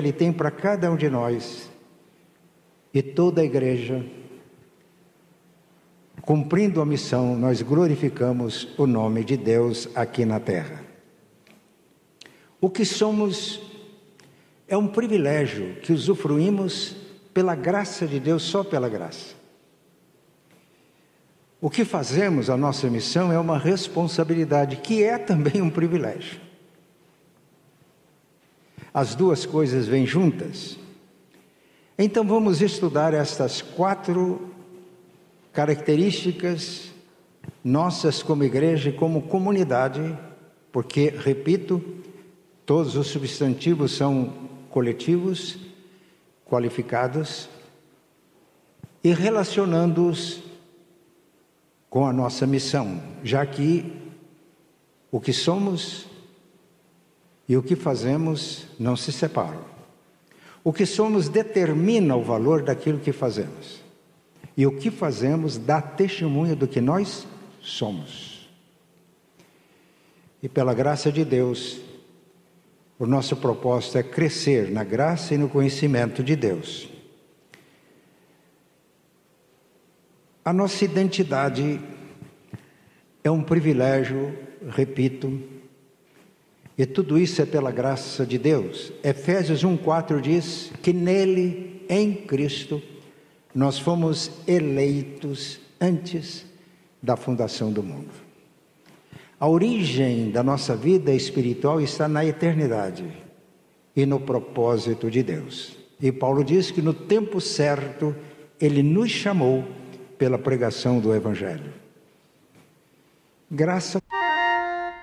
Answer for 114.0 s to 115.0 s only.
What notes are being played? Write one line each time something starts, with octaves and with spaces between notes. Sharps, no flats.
G4 A#5
F4
D#4
F4